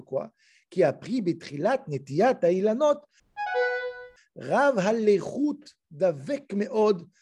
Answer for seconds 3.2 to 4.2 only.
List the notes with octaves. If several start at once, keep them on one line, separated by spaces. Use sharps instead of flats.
G#5
F#5
B4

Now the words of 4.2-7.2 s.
Rav Halechut Davek Meod,